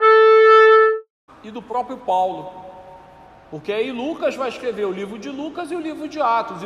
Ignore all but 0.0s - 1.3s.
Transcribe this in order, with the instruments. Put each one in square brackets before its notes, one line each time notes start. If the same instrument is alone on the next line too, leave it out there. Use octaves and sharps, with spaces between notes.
[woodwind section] A4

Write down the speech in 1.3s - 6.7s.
e do próprio Paulo. Porque aí Lucas vai escrever o livro de Lucas e o livro de Atos, e